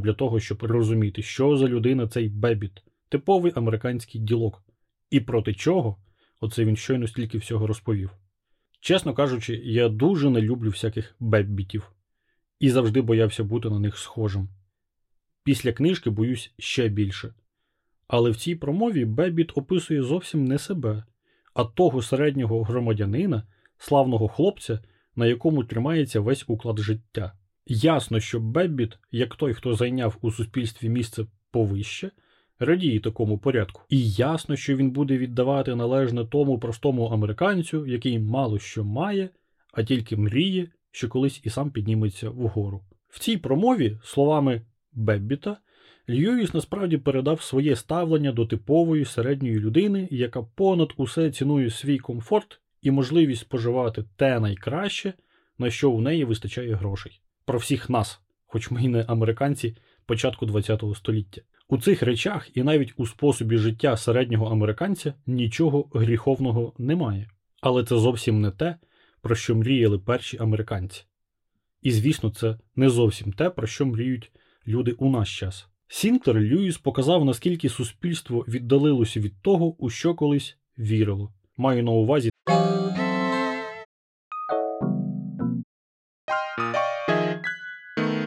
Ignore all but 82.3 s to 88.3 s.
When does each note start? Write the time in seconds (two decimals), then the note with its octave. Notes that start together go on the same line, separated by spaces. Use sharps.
82.47 E3 F#3 C#4 D#4 G4 F5 G#5
82.96 C4 A4 E5
83.32 C5
84.32 D#6
84.49 E4 A4 C#5 D#5 E5 F#5
84.81 C#3 E3 F#3 G3 B3
85.39 B2 F3 A#3 C4
86.28 D#5 G5 C6 F6
86.58 A#2 D#6
86.74 D5 D#5 F5 G5 C#6
87.08 D#3 F3 G#4 D#5 E5 G#6
87.44 F#6 G#6 B6
87.97 D#3 A3 B3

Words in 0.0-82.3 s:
для того, щоб розуміти, що за людина цей Бебіт, типовий американський ділок, і проти чого оце він щойно стільки всього розповів. Чесно кажучи, я дуже не люблю всяких беббітів і завжди боявся бути на них схожим. Після книжки боюсь ще більше. Але в цій промові Бебіт описує зовсім не себе, а того середнього громадянина, славного хлопця, на якому тримається весь уклад життя. Ясно, що Беббіт, як той, хто зайняв у суспільстві місце повище, радіє такому порядку. І ясно, що він буде віддавати належне тому простому американцю, який мало що має, а тільки мріє, що колись і сам підніметься вгору. В цій промові, словами Беббіта, Льюіс насправді передав своє ставлення до типової середньої людини, яка понад усе цінує свій комфорт і можливість споживати те найкраще, на що у неї вистачає грошей. Про всіх нас, хоч ми й не американці початку ХХ століття. У цих речах і навіть у способі життя середнього американця нічого гріховного немає. Але це зовсім не те, про що мріяли перші американці. І звісно, це не зовсім те, про що мріють люди у наш час. Сінтер Льюіс показав, наскільки суспільство віддалилося від того, у що колись вірило. Маю на увазі